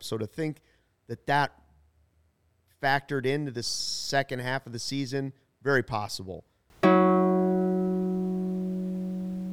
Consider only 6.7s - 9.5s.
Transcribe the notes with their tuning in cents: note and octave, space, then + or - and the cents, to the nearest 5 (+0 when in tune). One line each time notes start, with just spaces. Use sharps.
F#3 +0 E4 -40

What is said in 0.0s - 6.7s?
So to think that that factored into the second half of the season, very possible.